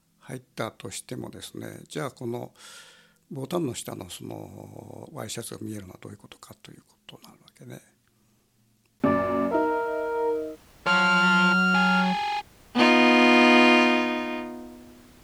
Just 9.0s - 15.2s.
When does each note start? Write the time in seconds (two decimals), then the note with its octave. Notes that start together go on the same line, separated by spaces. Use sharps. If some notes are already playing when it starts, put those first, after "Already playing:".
9.04 F#2 A#2 D5
9.51 D#4 A#4 E5
10.86 F3 F#3 C#5 F6
11.75 G4 G#4
12.74 B3 D#4 F4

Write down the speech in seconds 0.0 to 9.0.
入ったとしてもですねじゃあこのボタンの下のそのワイシャツが見えるのはどういうことかということになるわけね。